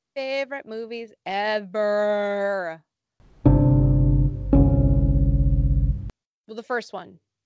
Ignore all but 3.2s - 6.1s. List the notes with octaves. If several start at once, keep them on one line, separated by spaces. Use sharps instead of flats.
G1 C3 D4
G1 C2 C#4